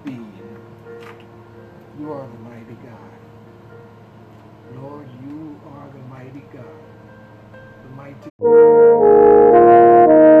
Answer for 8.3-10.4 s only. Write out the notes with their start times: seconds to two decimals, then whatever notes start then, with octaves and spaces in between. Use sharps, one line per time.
8.42 G#2 D#3 A#3 A#4
8.97 G#4
9.51 F4
10.06 D#4